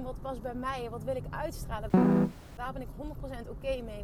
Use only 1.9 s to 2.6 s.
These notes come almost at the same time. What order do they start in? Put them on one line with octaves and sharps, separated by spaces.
F#3 B3 E3 G3